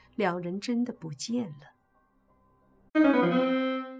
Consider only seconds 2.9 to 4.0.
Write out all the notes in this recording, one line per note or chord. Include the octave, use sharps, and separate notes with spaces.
D#4
C#4
B3
F3
C4